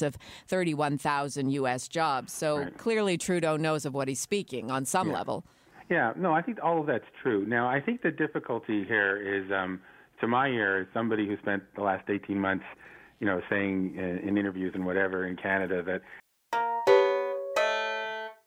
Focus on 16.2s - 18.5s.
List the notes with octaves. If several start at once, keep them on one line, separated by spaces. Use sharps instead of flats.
A#3 A#5
B3 G4 B4 C#5 A5
A3 D#5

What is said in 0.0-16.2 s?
of 31,000 U.S. jobs. So clearly Trudeau knows of what he's speaking on some level. Yeah, no, I think all of that's true. Now, I think the difficulty here is, um, to my ear, as somebody who spent the last 18 months, you know, saying in, in interviews and whatever in Canada that,